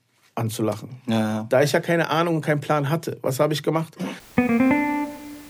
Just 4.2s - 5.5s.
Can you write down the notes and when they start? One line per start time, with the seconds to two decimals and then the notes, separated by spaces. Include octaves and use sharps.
4.38 B3
4.49 A#3
4.60 C4
4.71 D4